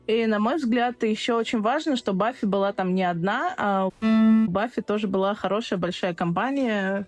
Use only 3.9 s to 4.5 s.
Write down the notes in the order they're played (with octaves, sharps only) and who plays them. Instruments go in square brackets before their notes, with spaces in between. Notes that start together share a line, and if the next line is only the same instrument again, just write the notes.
[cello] A3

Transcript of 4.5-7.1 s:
Баффи тоже была хорошая большая компания.